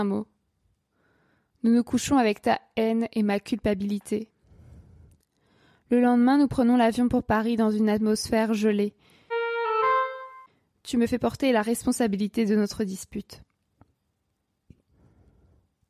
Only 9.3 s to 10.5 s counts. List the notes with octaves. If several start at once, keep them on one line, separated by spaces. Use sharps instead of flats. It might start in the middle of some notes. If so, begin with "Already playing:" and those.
Already playing: A#4
A4
C5